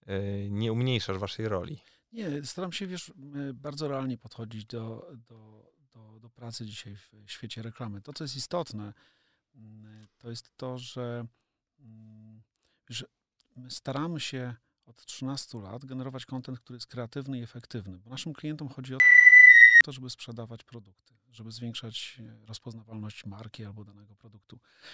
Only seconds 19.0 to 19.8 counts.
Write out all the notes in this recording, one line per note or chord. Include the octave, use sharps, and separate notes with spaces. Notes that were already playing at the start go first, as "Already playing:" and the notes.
Already playing: B6
A#6